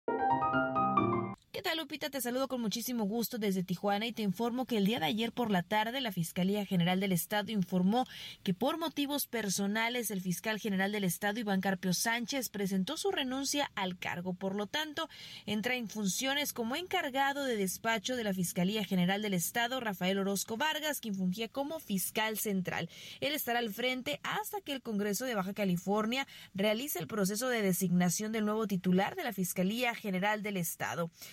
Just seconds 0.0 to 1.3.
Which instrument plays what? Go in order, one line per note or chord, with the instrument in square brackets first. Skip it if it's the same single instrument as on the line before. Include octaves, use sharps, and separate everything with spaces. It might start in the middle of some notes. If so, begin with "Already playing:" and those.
[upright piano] C4 A#4
G5
C3 A#5
D#6
C3 F6
G3 D#6
A#2 D6
C6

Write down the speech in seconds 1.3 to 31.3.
¿Qué tal, Lupita? Te saludo con muchísimo gusto desde Tijuana y te informo que el día de ayer por la tarde la Fiscalía General del Estado informó que por motivos personales el fiscal general del Estado, Iván Carpio Sánchez, presentó su renuncia al cargo. Por lo tanto, entra en funciones como encargado de despacho de la Fiscalía General del Estado, Rafael Orozco Vargas, quien fungía como fiscal central. Él estará al frente hasta que el Congreso de Baja California realice el proceso de designación del nuevo titular de la Fiscalía General del Estado.